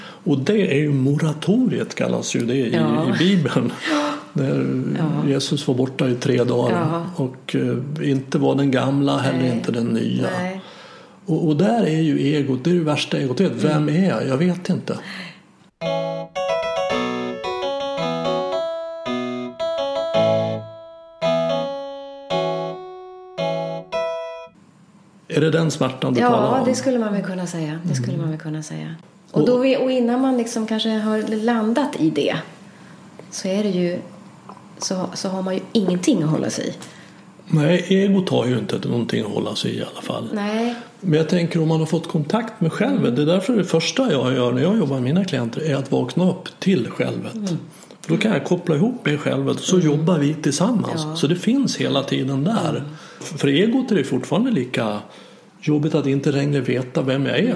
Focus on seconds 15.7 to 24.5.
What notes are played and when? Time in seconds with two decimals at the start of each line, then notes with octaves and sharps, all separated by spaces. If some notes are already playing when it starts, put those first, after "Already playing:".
15.82 E3 C#4
16.36 C#5 F#5
16.49 B4 E5
16.63 B4 E5
16.76 C#5 F#5
16.90 B2 F#3 B3 A4 C#5
17.44 F#4 B4
17.62 C#4
17.80 C#4
17.97 E3 B3 E4
18.25 C#4 F#4
18.52 E4
19.06 B2 B3
19.60 E4
19.78 C#4
19.96 E4
20.14 A2 E3 A3 C#4
21.22 E3 B3 E4
21.49 C#4
22.30 E3 C#4 F#4
23.38 E3 C#4
23.93 B4 E5